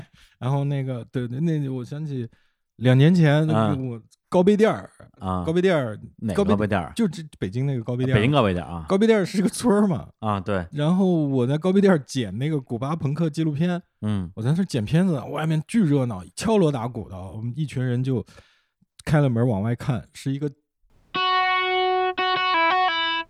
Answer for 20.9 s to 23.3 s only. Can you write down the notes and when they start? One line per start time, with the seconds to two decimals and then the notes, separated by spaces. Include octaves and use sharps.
21.16 F#4
22.19 F#4
22.36 F#4
22.54 E4
22.70 F#4
22.88 E4